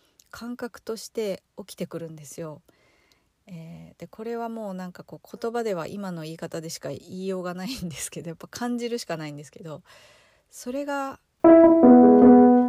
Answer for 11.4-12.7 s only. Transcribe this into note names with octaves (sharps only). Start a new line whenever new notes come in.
E4
E4
B3
G#3
B3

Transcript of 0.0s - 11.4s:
感覚として起きてくるんですよ。えー、でこれはもうなんかこう言葉では今の言い方でしか言いようがないんですけどやっぱ感じるしかないんですけどそれが